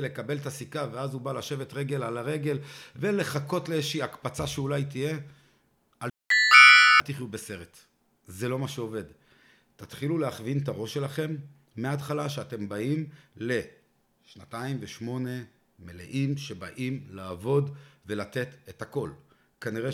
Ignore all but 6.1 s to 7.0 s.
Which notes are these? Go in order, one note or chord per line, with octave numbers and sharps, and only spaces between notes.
A6 B6
D#6 E6 F#6 C#7 D7
B6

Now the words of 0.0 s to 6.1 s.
לקבל את הסיכה, ואז הוא בא לשבת רגל על הרגל, ולחכות לאיזושהי הקפצה שאולי תהיה, אל